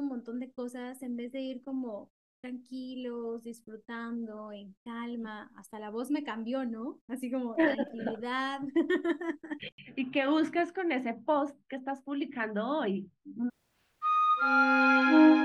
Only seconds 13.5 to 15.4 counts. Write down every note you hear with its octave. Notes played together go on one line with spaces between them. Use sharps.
D#6
C4 G#5 F6
D#4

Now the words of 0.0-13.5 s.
un montón de cosas en vez de ir como tranquilos, disfrutando, en calma. Hasta la voz me cambió, ¿no? Así como tranquilidad. ¿Y qué buscas con ese post que estás publicando hoy?